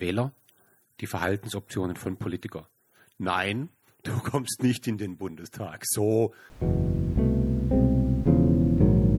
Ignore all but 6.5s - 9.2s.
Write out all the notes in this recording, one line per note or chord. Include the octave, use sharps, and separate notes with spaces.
F#1 E2 B2
C2 B2 F#3 A3
C2 B2 G#3 C4
E1 E2 C#3 F3
A#1 G#2 D#3 F#3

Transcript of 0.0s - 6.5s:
Wähler die Verhaltensoptionen von Politikern. Nein, du kommst nicht in den Bundestag. So,